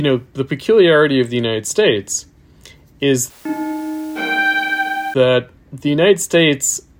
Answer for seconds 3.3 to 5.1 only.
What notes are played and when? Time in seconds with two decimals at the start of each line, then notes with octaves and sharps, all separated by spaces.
3.45 D#4
4.17 G5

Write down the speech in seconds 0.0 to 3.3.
know, the peculiarity of the United States is